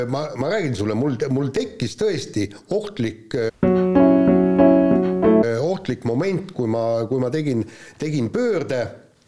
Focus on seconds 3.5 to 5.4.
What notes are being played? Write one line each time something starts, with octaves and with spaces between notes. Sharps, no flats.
F#3
C#4 E4
F#3
C#4 E4
F#3
A3 E4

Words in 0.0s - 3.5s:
ma, ma räägin sulle, mul, mul tekkis tõesti ohtlik,